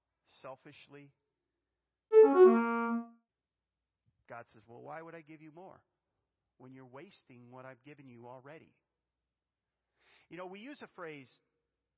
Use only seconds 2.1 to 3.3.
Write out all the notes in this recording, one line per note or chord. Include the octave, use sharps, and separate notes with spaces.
A4
C#4
F#4
A#3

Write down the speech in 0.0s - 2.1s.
selfishly,